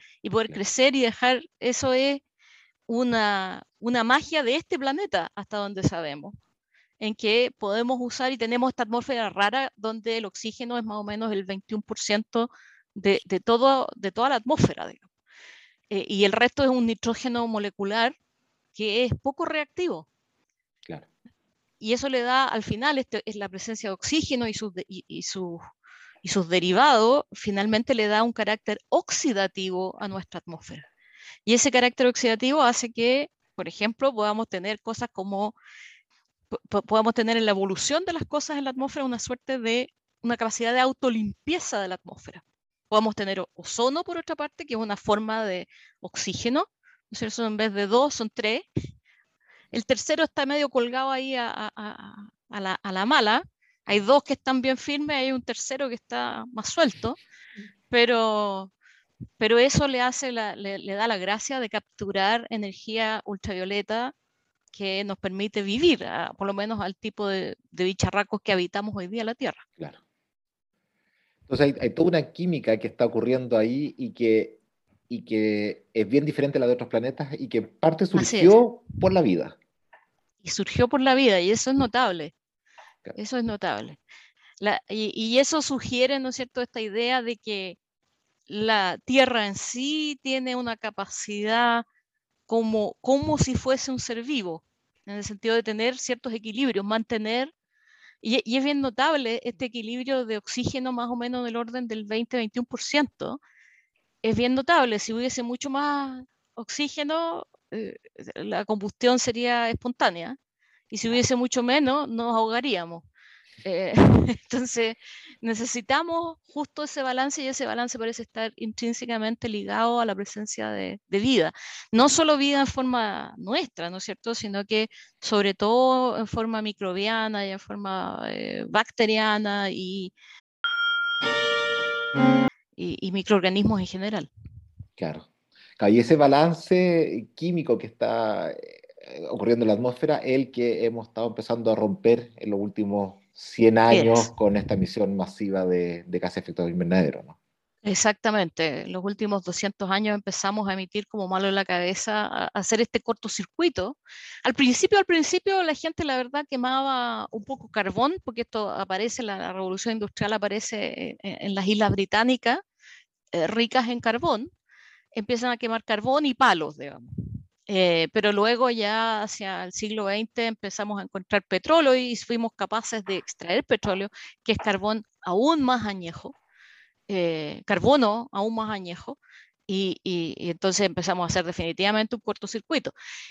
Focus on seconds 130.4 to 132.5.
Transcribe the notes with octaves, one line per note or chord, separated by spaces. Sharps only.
F6
A#4 D5
C#3 A#3 C4